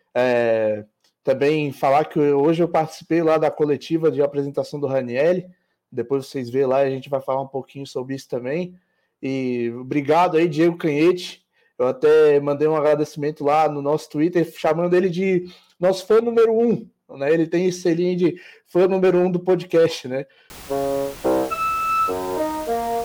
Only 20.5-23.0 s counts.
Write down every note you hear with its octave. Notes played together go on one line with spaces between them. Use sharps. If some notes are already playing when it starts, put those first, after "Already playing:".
C#3
C2
E6
F#2
D#4
A#3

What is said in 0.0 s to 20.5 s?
É, também falar que hoje eu participei lá da coletiva de apresentação do Raniel. Depois vocês vê lá, a gente vai falar um pouquinho sobre isso também. E obrigado aí, Diego Canhete. Eu até mandei um agradecimento lá no nosso Twitter, chamando ele de nosso fã número um. Né? Ele tem esse selinho de fã número um do podcast, né?